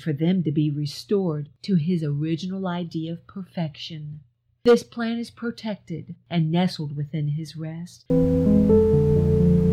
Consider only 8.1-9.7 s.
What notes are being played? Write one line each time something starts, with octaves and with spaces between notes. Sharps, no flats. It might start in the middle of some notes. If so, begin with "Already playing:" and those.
Already playing: E3 C4 B4
F2
G#3
F2 A4
D3
F2
F3